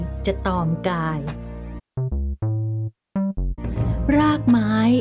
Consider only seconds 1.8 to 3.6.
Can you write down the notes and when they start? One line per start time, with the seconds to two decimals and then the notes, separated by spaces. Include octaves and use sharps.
1.97 C3
2.12 C#2
2.42 A2
3.16 G3
3.37 F#1